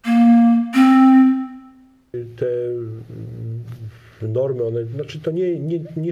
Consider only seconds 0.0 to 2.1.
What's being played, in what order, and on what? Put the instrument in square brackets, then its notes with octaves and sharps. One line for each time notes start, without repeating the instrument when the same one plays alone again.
[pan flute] A#3
C4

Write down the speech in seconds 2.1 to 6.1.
te normy, one, znaczy to nie, nie, nie